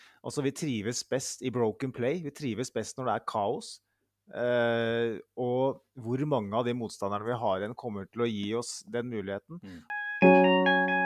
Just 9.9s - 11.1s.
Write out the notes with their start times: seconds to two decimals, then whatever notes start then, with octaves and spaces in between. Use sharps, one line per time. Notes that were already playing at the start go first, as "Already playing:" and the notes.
Already playing: G#5
10.22 F#3 C#4 F#4 G#5
10.44 A#5
10.66 G#5
10.88 G#5